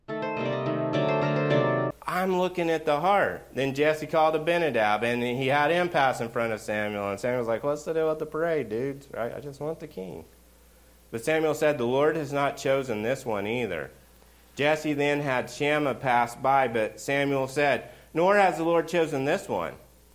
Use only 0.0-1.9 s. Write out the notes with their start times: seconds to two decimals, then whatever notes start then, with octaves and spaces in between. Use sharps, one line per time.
0.08 D#3 A3 A4
0.22 C5
0.37 C3 G3 A#3 D#5
0.45 D5
0.52 D#5
0.66 D#3 A3
0.93 D3 F#3 A3 D5
1.08 C5
1.21 D3 A3 A#4
1.36 C5
1.50 C3 D#3 F#3 A#3 D5